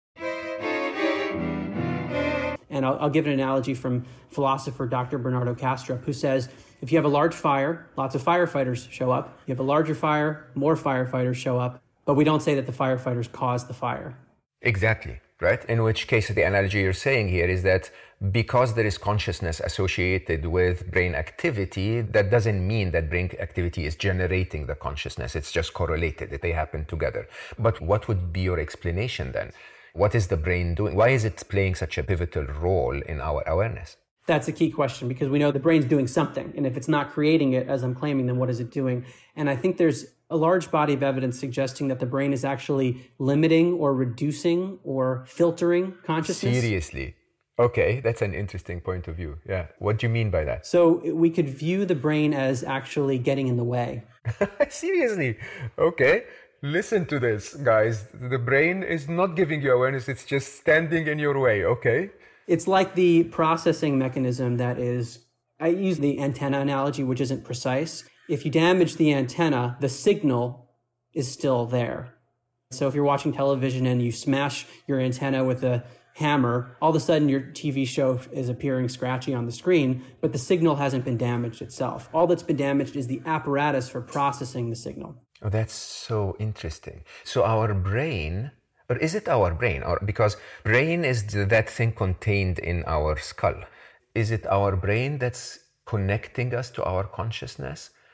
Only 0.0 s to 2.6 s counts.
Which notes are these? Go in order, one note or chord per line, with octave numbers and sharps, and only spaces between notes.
E4 C5 D#5
C#4 D#4 F4 A4 C#5
D#4 E4 G4 G#4 C#5 D5
E2 G3 D4
F#2 B2 D3 E3 F4
E2 C#4 D4 C5 D#5